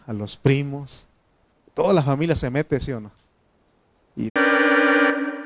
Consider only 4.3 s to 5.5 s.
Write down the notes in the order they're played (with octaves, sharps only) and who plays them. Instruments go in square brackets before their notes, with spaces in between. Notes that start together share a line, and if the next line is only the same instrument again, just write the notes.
[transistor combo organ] C#4 D4 A#4 B4 D5 G5